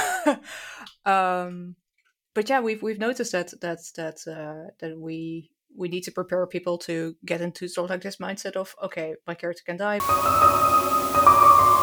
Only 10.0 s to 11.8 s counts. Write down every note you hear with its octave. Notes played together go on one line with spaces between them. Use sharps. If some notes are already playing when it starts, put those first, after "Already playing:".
Already playing: C#6
D#6
E6
D#6
D#6
D6
C#6
C6